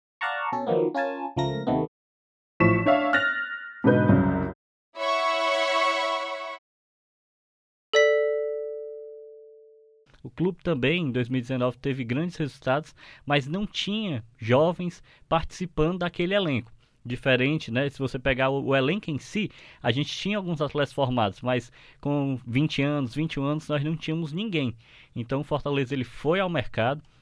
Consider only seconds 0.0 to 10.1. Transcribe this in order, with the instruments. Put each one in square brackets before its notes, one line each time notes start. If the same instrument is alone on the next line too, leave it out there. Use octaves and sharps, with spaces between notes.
[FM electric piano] D5 F5 F#5 A5 A#5 C#6
B2 C#4 A4
D#3 F3 F#3 A#3 B3
C#4 F4 A#4 G#5 A5
C#2 F3 A3 A#4 A#6
D#2 C3 D#3 A3 B3
[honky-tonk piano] A1 F3 E4 C#6 B6 E7
D4 C#5 E5 F5
F6 F#6 A6 A#6 F7
G#2 B2 D3 D#4 B4 G6
C2 F#2 C#3
[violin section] E4 C#5 E5 F#5 B5 C#6
[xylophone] A4 D5 B6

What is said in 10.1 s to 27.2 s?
O clube também, em 2019, teve grandes resultados, mas não tinha jovens participando daquele elenco diferente, né? Se você pegar o, o, elenco em si, a gente tinha alguns atletas formados, mas com 20 anos, 21 anos, nós não tínhamos ninguém. Então o Fortaleza ele foi ao mercado,